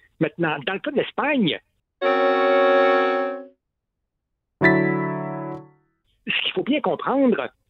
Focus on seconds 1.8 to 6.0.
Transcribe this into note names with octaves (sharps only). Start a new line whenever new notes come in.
C4 C#4 F#4 A#4 C#5
D3 F#3 E4 A6 B6